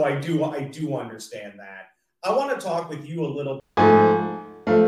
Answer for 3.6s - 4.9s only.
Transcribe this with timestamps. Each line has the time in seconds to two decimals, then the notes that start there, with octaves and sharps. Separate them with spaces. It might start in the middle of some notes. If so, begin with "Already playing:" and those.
3.77 G#2 F3 A3 G#5
4.67 F3 A3 F5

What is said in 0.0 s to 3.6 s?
I do I do understand that. I want to talk with you a little